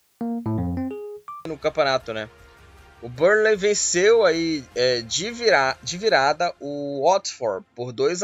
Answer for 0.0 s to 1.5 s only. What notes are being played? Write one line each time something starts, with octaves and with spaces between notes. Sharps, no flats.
A#3
A2
F2
C4
G#4
D6